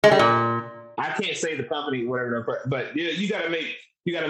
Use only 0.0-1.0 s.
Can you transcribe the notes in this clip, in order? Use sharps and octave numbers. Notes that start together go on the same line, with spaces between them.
G#3
G3
A#2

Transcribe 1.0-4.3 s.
I can't say the company, whatever, but you, know, you gotta make you got to